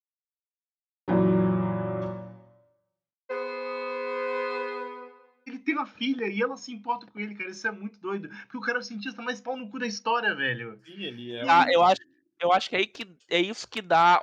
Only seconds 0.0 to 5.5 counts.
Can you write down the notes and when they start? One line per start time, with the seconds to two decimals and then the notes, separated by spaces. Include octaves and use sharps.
1.08 F#2 A#2 E3 F#3
3.30 B3 G#4 C5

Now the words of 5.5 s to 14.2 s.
ele tem uma filha e ela se importa com ele, cara. Isso é muito doido. Porque o cara é o cientista mais pau no cu da história, velho. Sim, ele é. Ah, um... eu acho eu acho que é, aí que é isso que dá